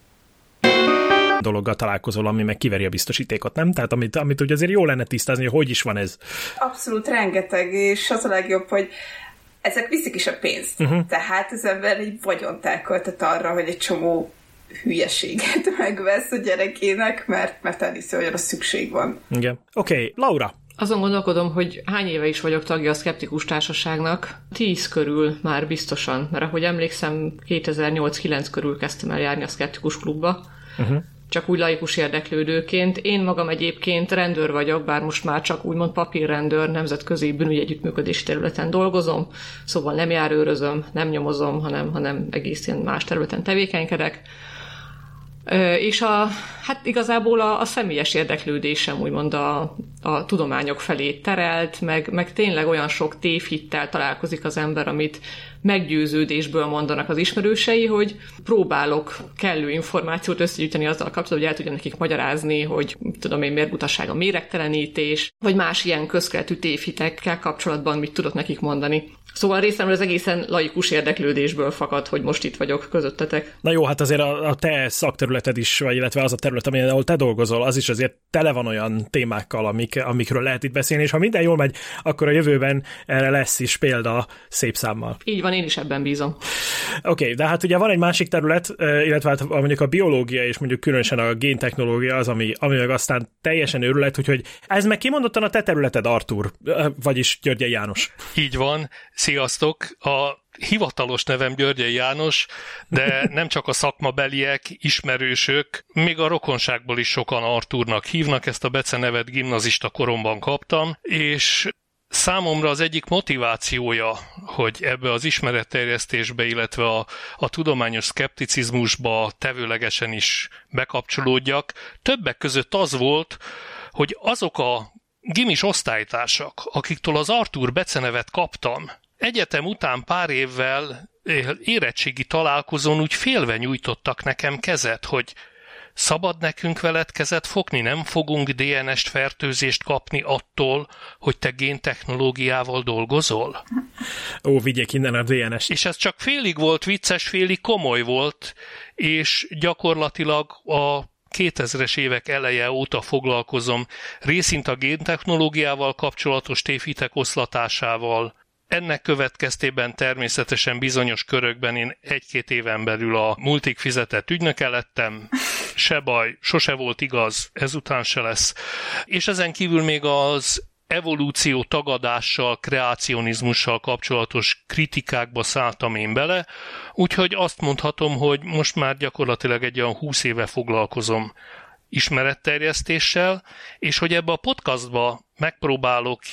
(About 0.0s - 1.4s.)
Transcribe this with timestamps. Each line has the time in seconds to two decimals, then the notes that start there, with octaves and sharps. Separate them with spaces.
0.64 A#3 E4 F#4 C5
0.87 D4 D#4
1.10 G4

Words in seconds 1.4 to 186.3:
dologgal találkozol, ami meg kiveri a biztosítékot, nem? Tehát amit, amit ugye azért jó lenne tisztázni, hogy hogy is van ez. Abszolút rengeteg, és az a legjobb, hogy ezek viszik is a pénzt. Uh-huh. Tehát az ember egy vagyont elköltet arra, hogy egy csomó hülyeséget megvesz a gyerekének, mert, mert elhiszi, hogy arra szükség van. Igen. Oké, okay. Laura, azon gondolkodom, hogy hány éve is vagyok tagja a Skeptikus Társaságnak. Tíz körül már biztosan, mert ahogy emlékszem, 2008-9 körül kezdtem el járni a Skeptikus Klubba. Uh-huh. Csak úgy laikus érdeklődőként. Én magam egyébként rendőr vagyok, bár most már csak úgymond papírrendőr, nemzetközi bűnügyi együttműködési területen dolgozom, szóval nem járőrözöm, nem nyomozom, hanem, hanem egész ilyen más területen tevékenykedek. És a, hát igazából a, a személyes érdeklődésem úgymond a, a tudományok felé terelt, meg, meg tényleg olyan sok tévhittel találkozik az ember, amit meggyőződésből mondanak az ismerősei, hogy próbálok kellő információt összegyűjteni azzal kapcsolatban, hogy el tudjam nekik magyarázni, hogy tudom én miért butaság a méregtelenítés, vagy más ilyen közkeletű tévhitekkel kapcsolatban mit tudok nekik mondani. Szóval részemről az egészen laikus érdeklődésből fakad, hogy most itt vagyok közöttetek. Na jó, hát azért a, a te szakterületed is, vagy illetve az a terület, amelyen, ahol te dolgozol, az is azért tele van olyan témákkal, amik, amikről lehet itt beszélni, és ha minden jól megy, akkor a jövőben erre lesz is példa szép számmal. Így van, én is ebben bízom. Oké, okay, de hát ugye van egy másik terület, illetve hát mondjuk a biológia és mondjuk különösen a géntechnológia az, ami, ami meg aztán teljesen őrület, úgyhogy ez meg kimondottan a te területed, Artur, vagyis Györgye János. Így van, sziasztok! A hivatalos nevem Györgye János, de nem csak a szakmabeliek, ismerősök, még a rokonságból is sokan Artúrnak hívnak, ezt a becenevet gimnazista koromban kaptam, és Számomra az egyik motivációja, hogy ebbe az ismeretterjesztésbe, illetve a, a tudományos szkepticizmusba tevőlegesen is bekapcsolódjak, többek között az volt, hogy azok a gimis osztálytársak, akiktől az Artur becenevet kaptam, egyetem után pár évvel érettségi találkozón úgy félve nyújtottak nekem kezet, hogy Szabad nekünk veled kezet fogni, nem fogunk DNS-t fertőzést kapni attól, hogy te géntechnológiával dolgozol? Ó, vigyék innen a DNS-t. És ez csak félig volt vicces, félig komoly volt, és gyakorlatilag a 2000-es évek eleje óta foglalkozom részint a géntechnológiával kapcsolatos tévhitek oszlatásával, ennek következtében természetesen bizonyos körökben én egy-két éven belül a multik fizetett ügynöke lettem, se baj, sose volt igaz, ezután se lesz. És ezen kívül még az evolúció tagadással, kreacionizmussal kapcsolatos kritikákba szálltam én bele, úgyhogy azt mondhatom, hogy most már gyakorlatilag egy olyan 20 éve foglalkozom ismeretterjesztéssel, és hogy ebbe a podcastba megpróbálok